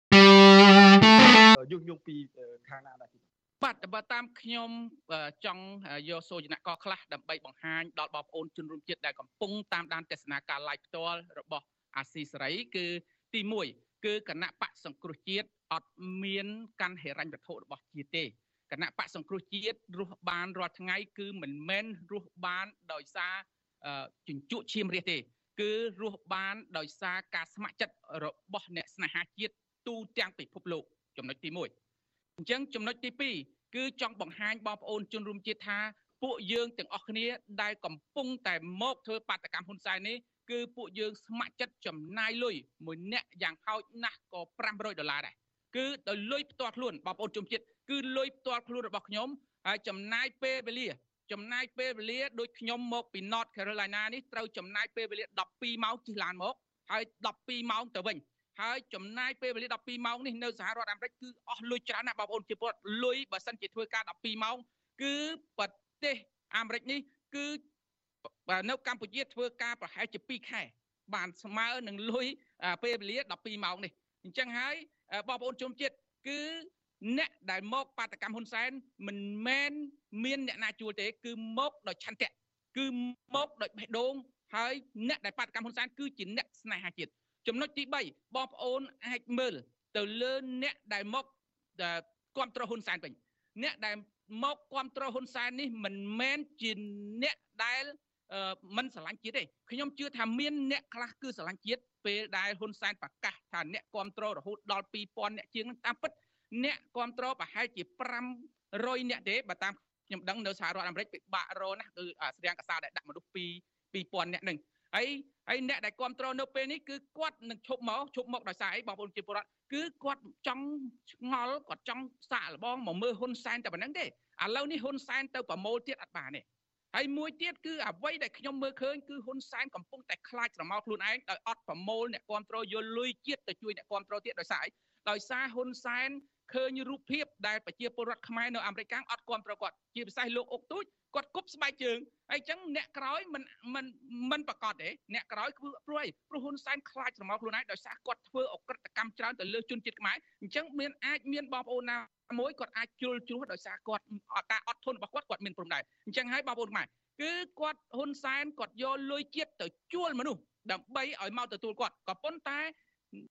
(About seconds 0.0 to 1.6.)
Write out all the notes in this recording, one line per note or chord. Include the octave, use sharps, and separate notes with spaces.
G3
A3
C4
B3
A3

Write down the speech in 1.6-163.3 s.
ញុះញង់ពីខាងណាដែរបាទបើតាមខ្ញុំចង់ យកសូចនៈកខ្លះដើម្បីបង្ហាញដល់បងប្អូនជនរួមជាតិដែលកំពុងតាមដានទស្សនាការ live ផ្ទាល់របស់ អាស៊ីសេរីគឺទី 1គឺគណៈបកសង្គ្រោះជាតិអត់ មានកាន់ហិរញ្ញវត្ថុរបស់ជាតិទេគណៈបកសង្គ្រោះជាតិរស់បានរាល់ថ្ងៃគឺមិនមែនរស់បានដោយសារជញ្ជក់ឈាមរះទេគឺរស់បានដោយសារការស្ម័គ្រចិត្តរបស់អ្នកស្នេហាជាតិទូទាំងពិភពលោក ចំណុចទី1 អញ្ចឹងចំណុចទី 2គឺចង់បង្ហាញបងប្អូនជនរួមជាតិថា ពួកយើងទាំងអស់គ្នាដែលកំពុងតែមកធ្វើបាតកម្មហ៊ុនសែននេះគឺពួកយើងស្ម័គ្រចិត្តចំណាយលុយ មួយអ្នកយ៉ាងហោចណាស់ក៏500ដុល្លារដែរ គឺដោយលុយផ្ទាល់ខ្លួនបងប្អូនជនជាតិគឺលុយផ្ទាល់ខ្លួនរបស់ខ្ញុំហើយចំណាយពេលវេលា ចំណាយពេលវេលាដូចខ្ញុំមកពី North Carolina នេះត្រូវចំណាយពេលវេលា12ម៉ោងជិះឡានមក ហើយ 12ម៉ោងទៅវិញ ហើយចំណាយពេលវេលា12ម៉ោងនេះនៅសហរដ្ឋអាមេរិកគឺអស់លុយច្រើនណាស់បងប្អូនជាពលរដ្ឋលុយបើសិនជាធ្វើការ12ម៉ោង គឺប្រទេសអាមេរិកនេះគឺ បាទនៅកម្ពុជាធ្វើការប្រហែលជា2ខែ បានស្មើនឹងលុយ ពេលវេលា12ម៉ោងនេះ អញ្ចឹងហើយបងប្អូនជនជាតិគឺអ្នកដែលមកបាតកម្មហ៊ុនសែនមិនមែនមានអ្នកណាជួលទេ គឺមកដោយឆន្ទៈគឺមកដោយបេះដូងហើយអ្នកដែលបាតកម្មហ៊ុនសែនគឺជាអ្នកស្នេហាជាតិ ចំណុចទី3បងប្អូនអាចមើល ទៅលើអ្នកដែលមកគ្រប់គ្រងហ៊ុនសែនវិញអ្នកដែលមកគ្រប់គ្រងហ៊ុនសែននេះមិនមែនជាអ្នកដែល មិនស្រឡាញ់ជាតិទេខ្ញុំជឿថាមានអ្នកខ្លះគឺស្រឡាញ់ជាតិពេលដែលហ៊ុនសែនប្រកាសថាអ្នកគ្រប់គ្រងរហូតដល់2000អ្នកជាងនឹងតាមពិត អ្នកគ្រប់គ្រងប្រហែលជា 500អ្នកទេបើតាម ខ្ញុំដឹងនៅសហរដ្ឋអាមេរិកពិបាករណាស់គឺស្រីកសាដែលដាក់មនុស្សពី 2000អ្នកនឹង ហើយហើយអ្នកដែលគ្រប់គ្រងនៅពេលនេះគឺគាត់នឹងឈប់មកឈប់មកដោយសារអីបងប្អូនជាពលរដ្ឋគឺគាត់ចង់ឆ្ងល់គាត់ចង់សាកល្បងមកមើលហ៊ុនសែនតែប៉ុណ្្នឹងទេឥឡូវនេះហ៊ុនសែនទៅប្រមូលទៀតអត់បានទេហើយមួយទៀតគឺអ្វីដែលខ្ញុំមើលឃើញគឺហ៊ុនសែនកំពុងតែខ្លាចស្រមោលខ្លួនឯងដោយអត់ប្រមូលអ្នកគ្រប់គ្រងយកលុយជាតិទៅជួយអ្នកគ្រប់គ្រងទៀតដោយសារអីដោយសារហ៊ុនសែនឃើញរូបភាពដែលប្រជាពលរដ្ឋខ្មែរនៅអាមេរិកកាំងអត់គ្រប់គ្រងគាត់ជាពិសេសលោកអុកទូចគាត់គប់ស្បែកជើងហើយអញ្ចឹងអ្នកក្រោយមិនមិនមិនប្រកាសទេអ្នកក្រោយគឺព្រោះអីព្រោះហ៊ុនសែនខ្លាចស្រមោលខ្លួនឯងដោយសារគាត់ធ្វើអក្រិតកម្មច្រើនទៅលើជនជាតិខ្មែរអញ្ចឹងមានអាចមានបងប្អូនណាមួយគាត់អាចជុលជ្រោះដោយសារគាត់ការអត់ធន់របស់គាត់គាត់មានព្រំដែរអញ្ចឹងហើយបងប្អូនខ្មែរគឺគាត់ហ៊ុនសែនគាត់យកលុយជាតិទៅជួលមនុស្សដើម្បីឲ្យមកទទួលគាត់ក៏ប៉ុន្តែ